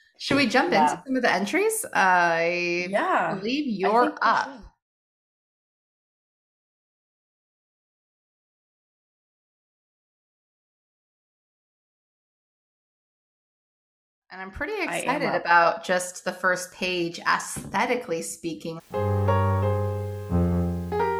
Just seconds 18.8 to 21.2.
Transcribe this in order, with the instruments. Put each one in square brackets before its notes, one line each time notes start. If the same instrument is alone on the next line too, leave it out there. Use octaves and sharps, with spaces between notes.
[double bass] G2 [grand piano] G#4 C5
[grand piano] A#4 C#5
G#4 C5
[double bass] F2
[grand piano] G#4
G4 A#4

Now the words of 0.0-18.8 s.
Should we jump Yeah. into some of the entries? I Yeah. believe you're we up. And I'm pretty excited about just the first page, aesthetically speaking,